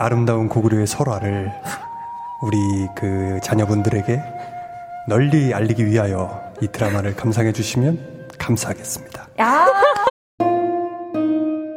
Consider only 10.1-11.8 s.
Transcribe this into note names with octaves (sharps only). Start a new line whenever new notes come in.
F4
D#4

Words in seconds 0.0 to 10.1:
아름다운 고구려의 설화를 우리 그 자녀분들에게 널리 알리기 위하여 이 드라마를 감상해 주시면 감사하겠습니다. 야,